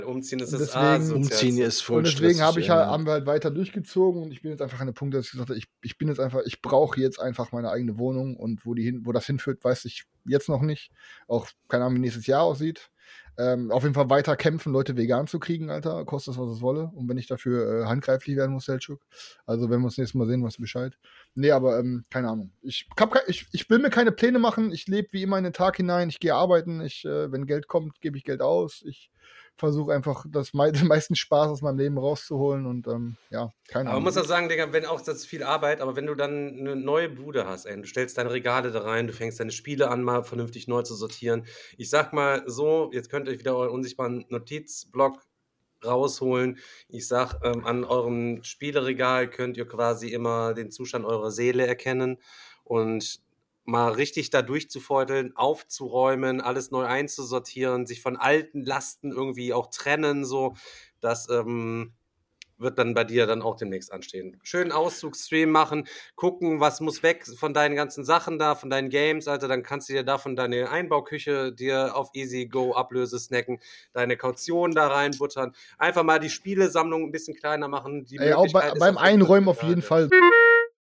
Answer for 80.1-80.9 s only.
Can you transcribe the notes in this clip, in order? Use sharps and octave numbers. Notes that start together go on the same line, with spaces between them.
F#4
F4
A#4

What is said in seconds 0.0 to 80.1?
Umziehen ist deswegen- asozial. Umziehen ist voll und deswegen habe ich halt, haben wir halt weiter durchgezogen und ich bin jetzt einfach an dem Punkt, dass ich gesagt habe, ich, ich bin jetzt einfach, ich brauche jetzt einfach meine eigene Wohnung und wo die hin, wo das hinführt, weiß ich jetzt noch nicht. Auch keine Ahnung, wie nächstes Jahr aussieht. Ähm, auf jeden Fall weiter kämpfen, Leute vegan zu kriegen, Alter, kostet es, was es wolle. Und wenn ich dafür äh, handgreiflich werden muss, Selchuk. Also wenn wir uns nächstes Mal sehen, du Bescheid. Nee, aber ähm, keine Ahnung. Ich, hab, ich, ich will mir keine Pläne machen. Ich lebe wie immer in den Tag hinein. Ich gehe arbeiten. Ich, äh, wenn Geld kommt, gebe ich Geld aus. Ich versuche einfach das mei den meisten Spaß aus meinem Leben rauszuholen und ähm, ja, keine Aber man Ahnung. muss auch sagen, Digga, wenn auch das ist viel Arbeit, aber wenn du dann eine neue Bude hast, ey, du stellst deine Regale da rein, du fängst deine Spiele an, mal vernünftig neu zu sortieren. Ich sag mal so, jetzt könnt ihr euch wieder euren unsichtbaren Notizblock rausholen. Ich sag, ähm, an eurem Spieleregal könnt ihr quasi immer den Zustand eurer Seele erkennen und mal richtig da durchzufeudeln, aufzuräumen, alles neu einzusortieren, sich von alten Lasten irgendwie auch trennen, so, das ähm, wird dann bei dir dann auch demnächst anstehen. Schönen Auszugsstream machen, gucken, was muss weg von deinen ganzen Sachen da, von deinen Games, Alter, dann kannst du dir davon deine Einbauküche dir auf Easy Go Ablöse snacken, deine Kaution da reinbuttern, einfach mal die Spielesammlung ein bisschen kleiner machen. Die Ey, auch bei, beim Einräumen auf jeden Fall.